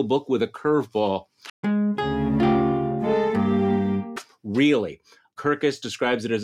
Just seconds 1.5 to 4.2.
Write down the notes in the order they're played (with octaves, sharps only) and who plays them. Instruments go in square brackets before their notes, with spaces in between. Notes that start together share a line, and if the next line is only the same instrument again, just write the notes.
[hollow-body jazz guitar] G#3
[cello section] D2 C#3 [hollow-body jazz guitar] G#4
[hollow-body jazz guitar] F4 G4
[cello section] G#3 A4
[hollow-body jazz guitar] G2 [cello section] A#3 G4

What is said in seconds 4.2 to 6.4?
Really. Kirkus describes it as